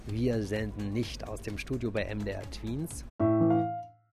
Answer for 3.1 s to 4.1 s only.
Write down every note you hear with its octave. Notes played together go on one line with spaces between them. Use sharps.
A2 E5
E3
F5